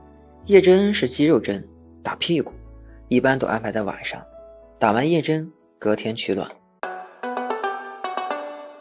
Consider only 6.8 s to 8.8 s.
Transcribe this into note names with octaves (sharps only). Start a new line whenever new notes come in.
F#3
B3
B3
A4
G4
F#4
F#4
D4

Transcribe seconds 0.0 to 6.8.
叶针是肌肉针，打屁股，一般都安排在晚上。打完叶针，隔天取卵。